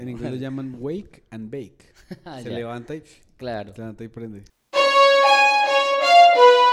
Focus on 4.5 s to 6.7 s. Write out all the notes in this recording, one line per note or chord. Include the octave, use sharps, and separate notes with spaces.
C#5
G#5
C#5
F5
B4